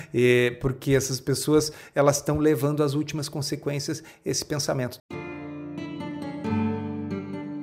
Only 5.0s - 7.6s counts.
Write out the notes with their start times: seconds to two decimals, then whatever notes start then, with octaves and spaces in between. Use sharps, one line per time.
5.10 F2 D3 F4
5.78 E4
6.00 D4
6.22 C#4
6.44 G2 D3 A3
7.11 G3
7.33 D4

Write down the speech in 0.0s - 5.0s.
e, porque essas pessoas elas estão levando às últimas consequências esse pensamento.